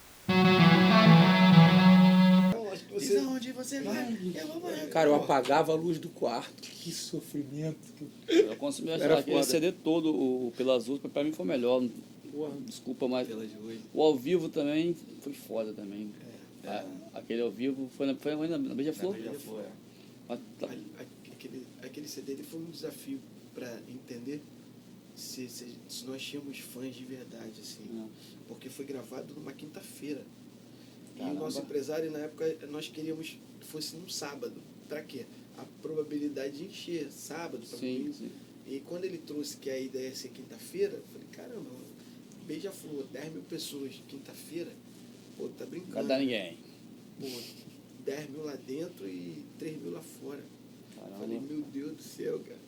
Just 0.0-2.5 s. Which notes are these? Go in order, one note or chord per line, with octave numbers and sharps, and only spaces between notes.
F#3
F#3
E3
F#3
A3
E3
F#3
E3
F#3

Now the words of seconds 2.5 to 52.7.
Não, acho que Diz você- aonde você vai? Eu vou vai. Cara, eu apagava a luz do quarto. Que sofrimento. Eu consumi Era aquele. CD todo, o Pela Azul, pra mim foi melhor. Porra. Desculpa, mas Pela de hoje. o ao vivo também foi foda também. É. A- aquele ao vivo foi na, foi na, na Beija-Flor. Já foi. é. Mas tá- Aquele, aquele CD ele foi um desafio para entender se, se, se nós tínhamos fãs de verdade, assim. Não. Porque foi gravado numa quinta-feira. E o nosso empresário, na época, nós queríamos que fosse num sábado. Pra quê? A probabilidade de encher sábado para Sim, sim. E quando ele trouxe que a ideia ia ser quinta-feira, eu falei, caramba, beija-flor, 10 mil pessoas, quinta-feira, pô, tá Não brincando. vai dar ninguém. Pô, 10 mil lá dentro e 3 mil lá fora. Falei, Caramba. meu Deus do céu, cara.